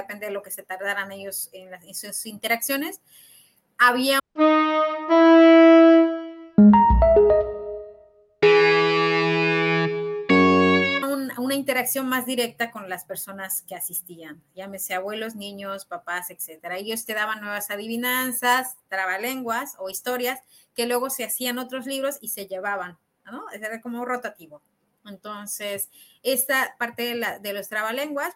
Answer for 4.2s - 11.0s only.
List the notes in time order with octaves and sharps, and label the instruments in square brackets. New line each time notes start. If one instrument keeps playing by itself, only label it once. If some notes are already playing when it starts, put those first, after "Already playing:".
[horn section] D#4
E4
[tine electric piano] G#3
A#5
A#1
E5
G#4
D#5
[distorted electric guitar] E3 [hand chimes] G#4
[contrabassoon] F#2 [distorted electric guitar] C#5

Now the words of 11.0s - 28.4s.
una interacción más directa con las personas que asistían, llámese abuelos, niños, papás, etcétera. Ellos te daban nuevas adivinanzas, trabalenguas o historias que luego se hacían otros libros y se llevaban, ¿no? Era como rotativo. Entonces, esta parte de, los trabalenguas,